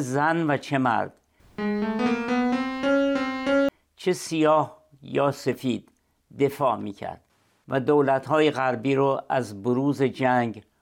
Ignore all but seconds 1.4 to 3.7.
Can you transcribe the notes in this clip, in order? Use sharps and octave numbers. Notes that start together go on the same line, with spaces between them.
G#3
A3
B3
A#3
B3
C4
C#4
C4
C#4